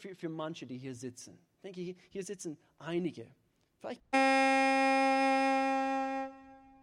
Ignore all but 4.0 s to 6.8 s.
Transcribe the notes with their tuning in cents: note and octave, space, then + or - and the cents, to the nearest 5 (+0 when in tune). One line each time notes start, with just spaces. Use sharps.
C4 +45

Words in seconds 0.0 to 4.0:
für, für manche, die hier sitzen. Ich denke, hier sitzen einige. Vielleicht